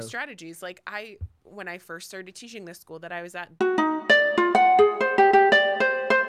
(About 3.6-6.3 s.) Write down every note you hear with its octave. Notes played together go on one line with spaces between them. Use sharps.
F#4
D#4
D5
F4
F#5
G#4
C5
G4
G4
D5
C5
C5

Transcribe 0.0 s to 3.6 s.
new strategies like i when i first started teaching this school that i was at